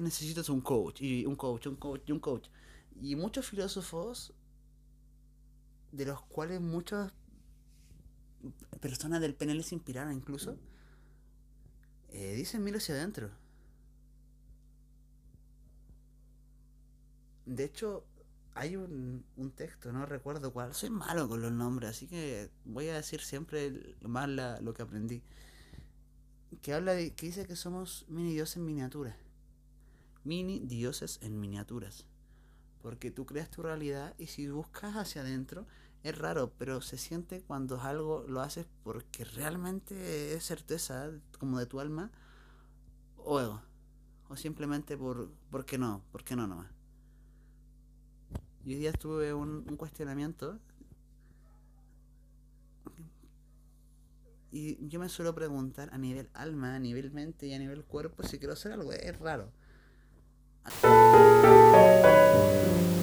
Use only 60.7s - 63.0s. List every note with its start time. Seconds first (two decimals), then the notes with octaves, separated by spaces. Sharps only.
60.83 A#2 A4 B4
61.13 A#2 G#4 A#4
61.43 A#2 G4 A4
61.73 F#3 C#5 D#5
62.04 D#3 B4 C#5
62.33 G2
62.63 F3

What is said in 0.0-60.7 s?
necesitas un coach, y un coach, un coach, y un coach. Y muchos filósofos, de los cuales muchas personas del PNL se inspiraron incluso, eh, dicen mira hacia adentro. De hecho, hay un, un, texto, no recuerdo cuál. Soy malo con los nombres, así que voy a decir siempre más lo que aprendí que habla de que dice que somos mini dioses en miniatura. Mini dioses en miniaturas. Porque tú creas tu realidad y si buscas hacia adentro es raro, pero se siente cuando algo lo haces porque realmente es certeza como de tu alma o ego. O simplemente por, ¿por qué no? ¿Por qué no nomás? Y hoy día tuve un, un cuestionamiento Y yo me suelo preguntar a nivel alma, a nivel mente y a nivel cuerpo si quiero hacer algo. Es raro. A